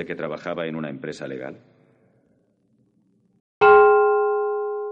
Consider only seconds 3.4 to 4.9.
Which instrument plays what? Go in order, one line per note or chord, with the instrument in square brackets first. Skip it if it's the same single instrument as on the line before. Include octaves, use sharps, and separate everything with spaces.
[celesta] G#4 G5 A#5 C6 F6 E7